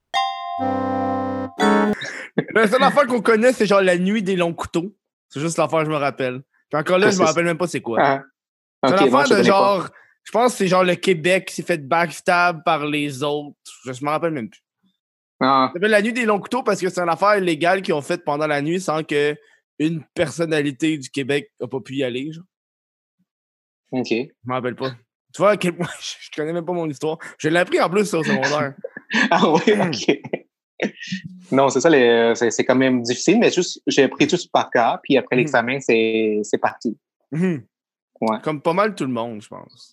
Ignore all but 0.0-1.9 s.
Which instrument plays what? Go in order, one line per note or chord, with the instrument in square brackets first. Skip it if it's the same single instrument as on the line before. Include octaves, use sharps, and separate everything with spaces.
[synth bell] F5 G5 C6
[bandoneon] G2 C4
[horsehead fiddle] G#3 [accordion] C#4 D#4 A4 [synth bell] F#5 F#6 A6